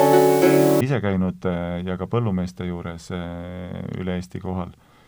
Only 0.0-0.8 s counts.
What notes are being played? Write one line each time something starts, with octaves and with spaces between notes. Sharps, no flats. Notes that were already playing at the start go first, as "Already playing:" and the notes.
Already playing: D3 F#3 C#4 A4
F#4
D3 F#3 C#4 E4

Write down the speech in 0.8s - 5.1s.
ise käinud äh, ja ka põllumeeste juures äh, üle Eesti kohal